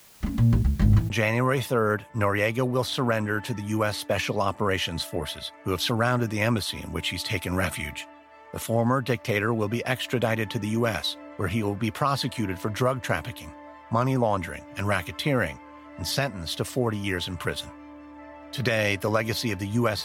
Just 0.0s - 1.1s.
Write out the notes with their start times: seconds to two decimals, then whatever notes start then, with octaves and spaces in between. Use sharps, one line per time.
0.23 A3 C#4
0.38 A#2
0.53 A1
0.65 C#2
0.79 G#1 C#2
0.93 A2 E3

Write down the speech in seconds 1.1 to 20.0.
January 3rd, Noriega will surrender to the U.S. Special Operations Forces, who have surrounded the embassy in which he's taken refuge. The former dictator will be extradited to the U.S., where he will be prosecuted for drug trafficking, money laundering, and racketeering, and sentenced to 40 years in prison. Today, the legacy of the U.S.